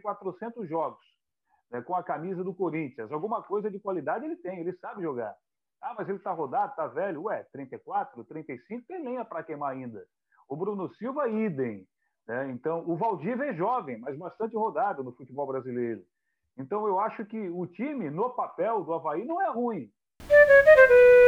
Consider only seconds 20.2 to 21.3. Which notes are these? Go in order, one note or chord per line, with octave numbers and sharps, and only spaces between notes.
D5
C#5
D#5
C5
B4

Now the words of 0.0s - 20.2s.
400 jogos né, com a camisa do Corinthians, alguma coisa de qualidade ele tem, ele sabe jogar. Ah, mas ele está rodado, está velho. Ué, 34, 35, tem lenha para queimar ainda. O Bruno Silva, idem. Né? Então, o Valdívia é jovem, mas bastante rodado no futebol brasileiro. Então, eu acho que o time, no papel do Havaí, não é ruim.